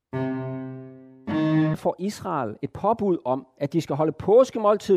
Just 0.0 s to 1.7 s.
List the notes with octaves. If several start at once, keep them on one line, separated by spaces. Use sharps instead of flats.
C3
D#3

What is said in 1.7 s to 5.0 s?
får Israel et påbud om, at de skal holde påskemåltid